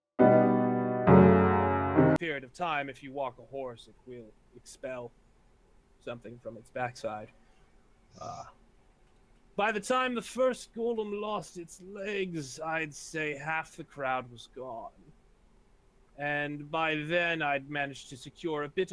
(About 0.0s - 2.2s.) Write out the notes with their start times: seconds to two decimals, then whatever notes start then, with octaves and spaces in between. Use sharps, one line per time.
0.19 B2 G3 B3 D#4
1.07 F#2 C#3 F#3 A3
1.96 C3 D#3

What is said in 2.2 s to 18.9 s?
period of time, if you walk a horse, it will expel something from its backside. Uh, by the time the first golem lost its legs, I'd say half the crowd was gone. And by then, I'd managed to secure a bit